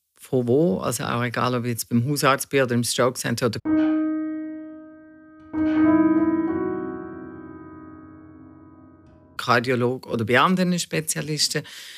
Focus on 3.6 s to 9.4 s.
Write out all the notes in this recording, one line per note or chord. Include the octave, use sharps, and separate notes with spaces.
D#4
D#4
D#4
E4
E4
F#4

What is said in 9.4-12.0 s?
Kardiolog oder bei anderen Spezialisten,